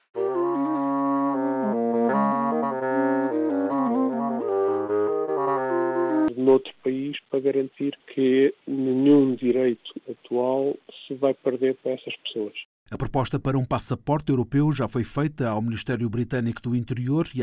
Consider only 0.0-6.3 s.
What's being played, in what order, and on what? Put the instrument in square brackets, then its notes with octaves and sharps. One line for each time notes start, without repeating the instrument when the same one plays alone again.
[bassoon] A#2 [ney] G4
[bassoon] C3
[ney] F4
[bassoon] C#3
[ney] C#4
D#4
C#4
[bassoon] C3
[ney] G#3
[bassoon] A#2 [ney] A#3
[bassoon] A#2
C3
[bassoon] C#3 [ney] G#3
[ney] C4
A#3
[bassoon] D#3
C#3
C3
C3
[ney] C#4
[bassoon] A#2 [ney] D#4
[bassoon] G2 [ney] C#4
[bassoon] C#3 [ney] C#4
[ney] C4
[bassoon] A#2 [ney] A#3
[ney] C4
[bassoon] C3 [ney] A#3 C4
[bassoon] C#3
C3
[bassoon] A#2 [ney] G#4
[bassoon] G2 [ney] G4
[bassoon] G#2
[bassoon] G#2 [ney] G#4
[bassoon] D#3
[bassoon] D#3 [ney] G4
[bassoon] C#3
C#3
C3
[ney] G4
F4
F4
F4
D#4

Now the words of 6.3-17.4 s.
noutro país para garantir que nenhum direito atual se vai perder para essas pessoas. A proposta para um passaporte europeu já foi feita ao Ministério Britânico do Interior e